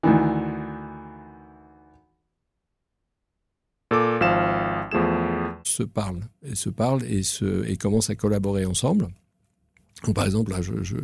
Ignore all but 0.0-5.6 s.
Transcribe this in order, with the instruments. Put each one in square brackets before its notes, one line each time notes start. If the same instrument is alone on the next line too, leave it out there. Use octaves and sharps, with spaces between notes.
[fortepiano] D2 D#3 E3
[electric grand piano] A#2 A4 D6
G#1 F3 F5 E7
E2 F3 A3 G#4 E7